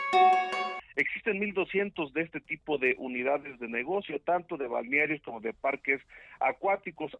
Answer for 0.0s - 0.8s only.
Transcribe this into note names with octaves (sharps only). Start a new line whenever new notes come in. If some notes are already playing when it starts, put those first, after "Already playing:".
Already playing: C#5 C#6
F#4
C#5
C#5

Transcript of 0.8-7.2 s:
existen 1.200 de este tipo de unidades de negocio, tanto de balnearios como de parques acuáticos.